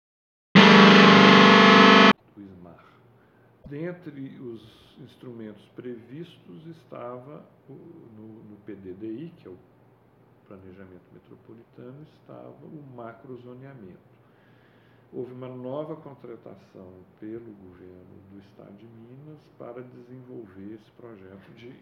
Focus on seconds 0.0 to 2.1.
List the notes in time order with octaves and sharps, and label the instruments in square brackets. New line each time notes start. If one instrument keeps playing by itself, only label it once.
[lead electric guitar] G3 A3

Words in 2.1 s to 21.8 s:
do SMAR. Dentre os instrumentos previstos estava o, no, no PDDI, que é o Planejamento Metropolitano, estava o macrozoneamento houve uma nova contratação pelo governo do Estado de Minas para desenvolver esse projeto de